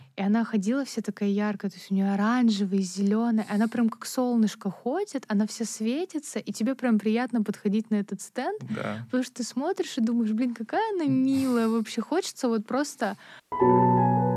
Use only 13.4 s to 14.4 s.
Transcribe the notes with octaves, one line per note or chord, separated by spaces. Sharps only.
B5
B2 F#3 B3 A5
A5
G#5
B4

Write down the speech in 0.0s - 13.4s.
И она ходила вся такая яркая, то есть у нее оранжевый, зеленый. Она прям как солнышко ходит, она вся светится, и тебе прям приятно подходить на этот стенд, да. потому что ты смотришь и думаешь, блин, какая она милая, вообще хочется вот просто